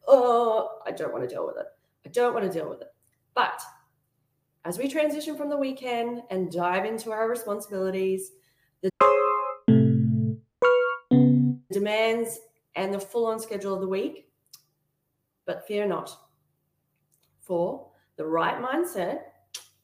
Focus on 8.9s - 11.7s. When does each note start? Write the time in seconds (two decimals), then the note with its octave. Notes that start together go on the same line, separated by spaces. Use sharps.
9.00 G#4 C5 C#5 C6 D#6 E6
9.68 A2 C3 A3
10.62 B4 C#6 F6
11.11 C#3 B3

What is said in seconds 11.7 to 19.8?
demands, and the full on schedule of the week, but fear not. For the right mindset